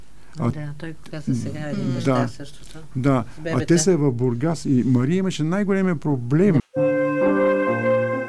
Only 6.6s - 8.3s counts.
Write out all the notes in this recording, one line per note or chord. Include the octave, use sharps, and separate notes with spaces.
D3 C5
G3 D4
A#2
C4